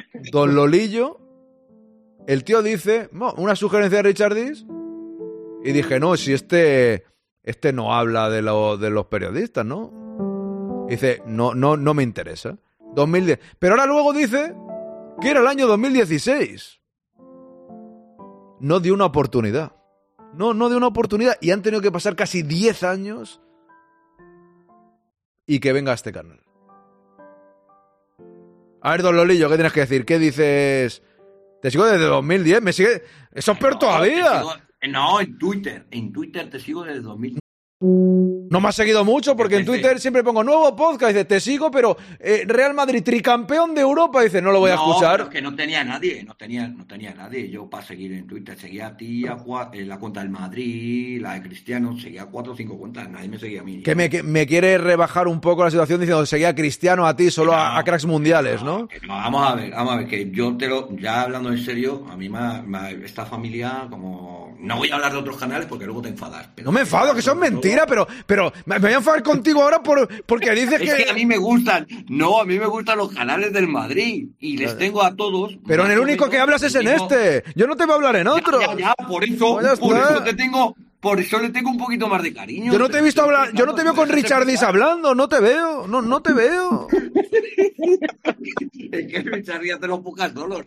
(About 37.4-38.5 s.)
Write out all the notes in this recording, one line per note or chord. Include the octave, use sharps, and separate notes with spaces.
F#3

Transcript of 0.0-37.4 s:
Don Lolillo, el tío dice, "No, una sugerencia de Richard Dis, y dije, no, si este, este no habla de, lo- de los periodistas, ¿no? Dice, no, no, no me interesa. 2010. Pero ahora luego dice que era el año 2016. No dio una oportunidad. No, no dio una oportunidad. Y han tenido que pasar casi 10 años y que venga a este canal. A ver, don Lolillo, ¿qué tienes que decir? ¿Qué dices? Te sigo desde 2010, me sigue... Eso es peor No, todavía. te sigo- No, en Twitter. En Twitter te sigo desde 2000.